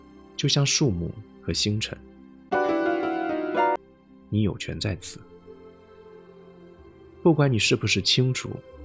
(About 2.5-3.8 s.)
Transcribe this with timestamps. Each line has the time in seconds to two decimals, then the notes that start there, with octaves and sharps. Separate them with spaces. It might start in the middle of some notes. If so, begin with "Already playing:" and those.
2.51 D4 F#4 G4 B4 D5
2.69 E4
2.86 F4
3.03 E4
3.29 D#4
3.55 B4 D5 F5 A#5